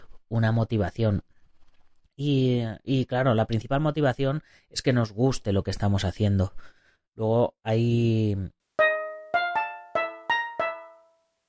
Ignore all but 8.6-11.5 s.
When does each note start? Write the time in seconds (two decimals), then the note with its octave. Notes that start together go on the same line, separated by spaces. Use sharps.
8.79 D#5
9.34 F5
9.56 A5
9.95 E5
10.30 A#5
10.60 E5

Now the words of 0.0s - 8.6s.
una motivación. Y, y claro, la principal motivación es que nos guste lo que estamos haciendo. Luego hay,